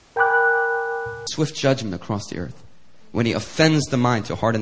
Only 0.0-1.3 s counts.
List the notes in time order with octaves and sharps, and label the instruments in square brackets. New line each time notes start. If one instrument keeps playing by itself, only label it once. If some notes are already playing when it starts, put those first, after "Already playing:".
[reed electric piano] A#4 G5 G#5 B5 D6 F#6